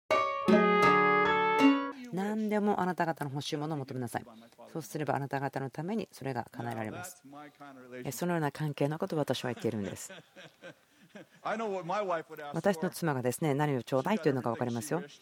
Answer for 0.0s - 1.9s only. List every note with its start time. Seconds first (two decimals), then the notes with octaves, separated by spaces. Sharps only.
0.10 C#5 D#5 D6 C#7
0.48 F#3 A3 G#4 D#5
0.82 D3 F#3 D#6
1.25 A4 G#6
1.59 C#4 B4